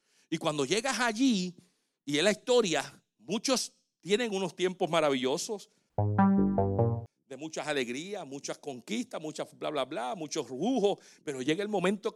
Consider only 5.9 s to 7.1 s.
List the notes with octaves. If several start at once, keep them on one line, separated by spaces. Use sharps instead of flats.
G#2
G3
G1
G2
A#2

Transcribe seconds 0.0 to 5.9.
Y cuando llegas allí, y en la historia, muchos tienen unos tiempos maravillosos,